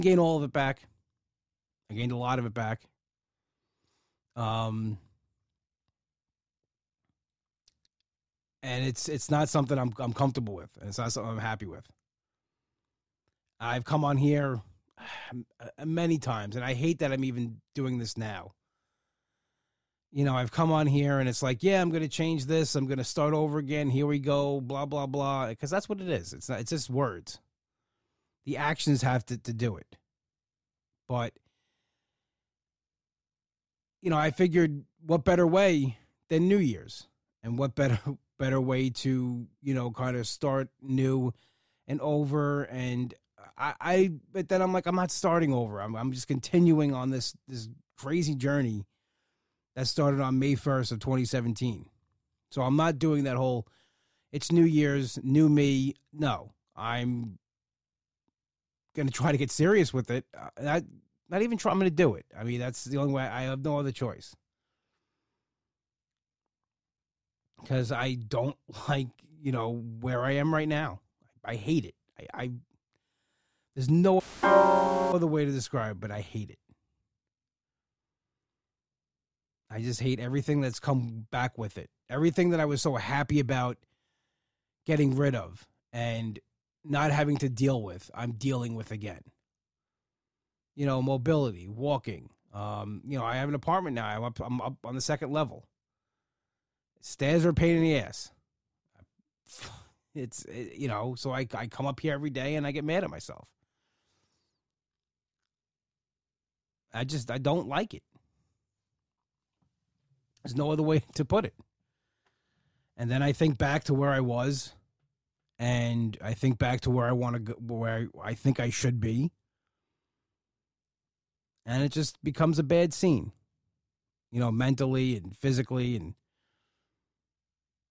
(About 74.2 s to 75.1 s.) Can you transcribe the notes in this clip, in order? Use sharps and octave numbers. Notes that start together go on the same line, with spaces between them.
C#3 F#3 G3 C5